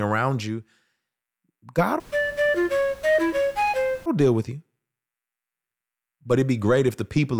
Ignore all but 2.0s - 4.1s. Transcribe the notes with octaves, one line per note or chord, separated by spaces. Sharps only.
D5
D5
F4
C#5
D#5
E4
C#5
G#5
C5